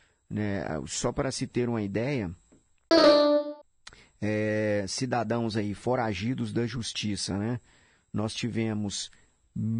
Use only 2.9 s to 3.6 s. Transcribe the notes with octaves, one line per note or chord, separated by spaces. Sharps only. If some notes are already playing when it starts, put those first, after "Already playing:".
E4
D#4
D4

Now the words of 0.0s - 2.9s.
Né? Só para se ter uma ideia,